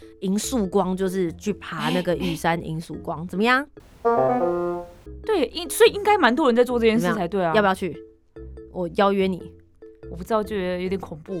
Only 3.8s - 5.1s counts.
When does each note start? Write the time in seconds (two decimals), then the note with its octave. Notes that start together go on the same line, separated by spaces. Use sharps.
4.05 A#3
4.17 C3
4.29 B3
4.40 F3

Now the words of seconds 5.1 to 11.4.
对，应所以应该蛮多人在做这件事才对啊。要不要去？我邀约你，我不知道，觉得有点恐怖。